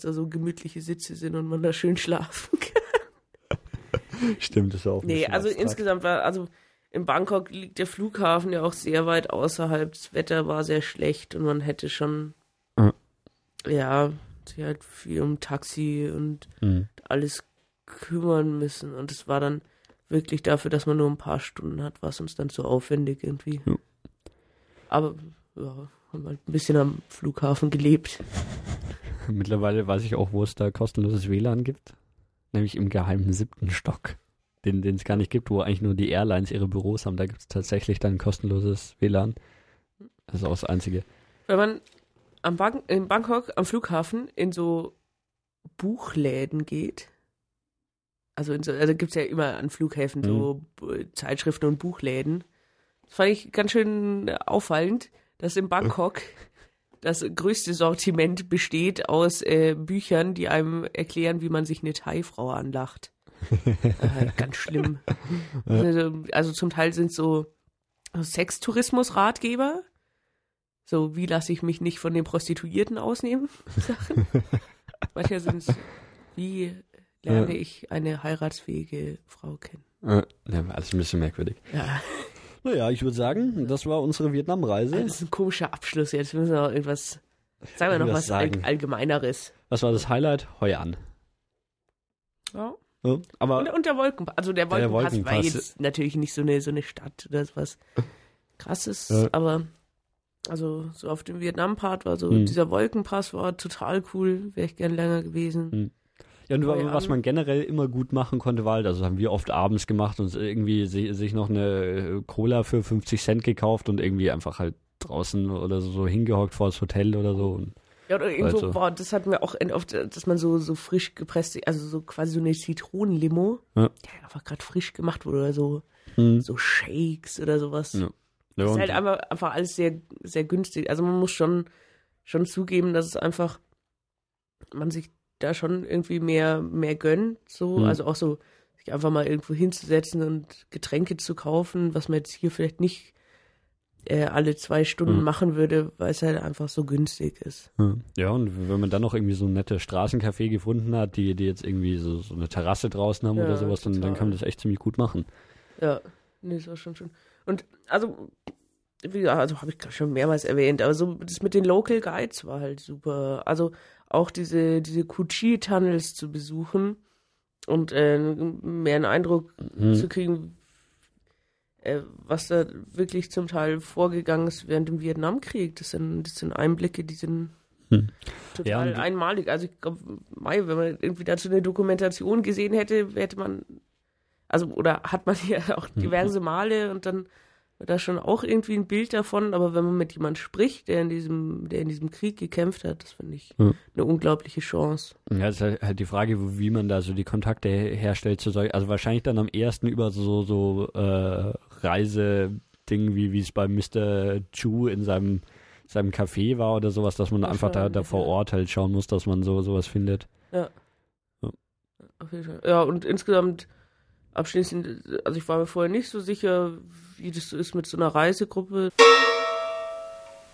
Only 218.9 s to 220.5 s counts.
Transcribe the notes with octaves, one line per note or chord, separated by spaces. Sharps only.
A#4 C#5 E5 D6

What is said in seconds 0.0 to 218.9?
da so gemütliche Sitze sind und man da schön schlafen kann. stimmt, das ist auch Nee, also abstrakt. insgesamt war, also in Bangkok liegt der Flughafen ja auch sehr weit außerhalb. Das Wetter war sehr schlecht und man hätte schon, Ja. ja, sich halt viel um Taxi und Hm. alles kümmern müssen. Und es war dann wirklich dafür, dass man nur ein paar Stunden hat, war es uns dann zu aufwendig irgendwie. Ja. Aber, ja, haben halt ein bisschen am Flughafen gelebt. Mittlerweile weiß ich auch, wo es da kostenloses WLAN gibt. Nämlich im geheimen siebten Stock. Den den es gar nicht gibt, wo eigentlich nur die Airlines ihre Büros haben. Da gibt es tatsächlich dann kostenloses WLAN. Das ist auch das Einzige. Wenn man am Bang in Bangkok am Flughafen in so Buchläden geht, also, in so, also gibt's ja immer an Flughäfen so B- Zeitschriften und Buchläden. Das fand ich ganz schön auffallend, dass in Bangkok das größte Sortiment besteht aus äh, Büchern, die einem erklären, wie man sich eine Thai-Frau anlacht. Äh, ganz schlimm. Also, also zum Teil sind so Sextourismus-Ratgeber. So, wie lasse ich mich nicht von den Prostituierten ausnehmen? Sachen. Manchmal sind es, wie lerne Ja. ich eine heiratsfähige Frau kennen? Ja, alles ein bisschen merkwürdig. Ja, Naja, ich würde sagen, das war unsere Vietnamreise. das ist ein komischer Abschluss. Jetzt müssen wir noch irgendwas, sagen wir noch Was was. Allgemeineres. Was war das Highlight? Heuer an. Ja. Ja, aber Und, und der Wolkenpass. Also der Der Wolkenpass, war Wolkenpass. jetzt natürlich nicht so eine, so eine Stadt oder sowas krasses, Ja. aber also so auf dem Vietnam-Part war so, Hm. dieser Wolkenpass war total cool, wäre ich gern länger gewesen. Hm. Ja, und Heuer was an. man generell immer gut machen konnte, war halt, also haben wir oft abends gemacht und irgendwie si- sich noch eine Cola für 50 Cent gekauft und irgendwie einfach halt draußen oder so, so hingehockt vor das Hotel oder so. Und, Ja, oder irgendwo, Also. boah, das hatten wir auch oft, dass man so, so frisch gepresst, also so quasi so eine Zitronenlimo, Ja. die einfach gerade frisch gemacht wurde oder so, hm. so Shakes oder sowas. Ja. Ja, Das ist halt einfach, einfach alles sehr, sehr günstig. Also man muss schon, schon zugeben, dass es einfach, man sich da schon irgendwie mehr, mehr gönnt, so, Mhm. also auch so, sich einfach mal irgendwo hinzusetzen und Getränke zu kaufen, was man jetzt hier vielleicht nicht äh, alle zwei Stunden Mhm. machen würde, weil es halt einfach so günstig ist. Ja. ja, und wenn man dann noch irgendwie so ein nette Straßencafé gefunden hat, die, die jetzt irgendwie so, so eine Terrasse draußen haben Ja, oder sowas, dann, dann kann man das echt ziemlich gut machen. Ja, nee, das war schon schön. Und also, wie gesagt, also habe ich schon mehrmals erwähnt, aber so das mit den Local Guides war halt super. Also auch diese, diese Kuchi-Tunnels zu besuchen und äh, mehr einen Eindruck Mhm. zu kriegen, äh, was da wirklich zum Teil vorgegangen ist während dem Vietnamkrieg. Das sind, das sind Einblicke, die sind Hm. total Ja, einmalig. Also ich glaube, Mai, wenn man irgendwie dazu eine Dokumentation gesehen hätte, hätte man, also oder hat man ja auch Mhm. diverse Male und dann wird da schon auch irgendwie ein Bild davon, aber wenn man mit jemand spricht, der in diesem, der in diesem Krieg gekämpft hat, das finde ich eine unglaubliche Chance. Ja, es ist halt halt die Frage, wie man da so die Kontakte her- herstellt zu solchen, also wahrscheinlich dann am ersten über so, so äh, Reiseding, wie wie es bei Mr. Chu in seinem seinem Café war oder sowas, dass man einfach da, da vor ja. Ort halt schauen muss, dass man so sowas findet. Ja. Ja. Fall. Ja, und insgesamt abschließend, also ich war mir vorher nicht so sicher, wie das so ist mit so einer Reisegruppe.